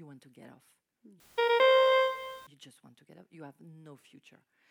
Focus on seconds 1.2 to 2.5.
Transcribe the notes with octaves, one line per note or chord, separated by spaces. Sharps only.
A#4
A#4
C5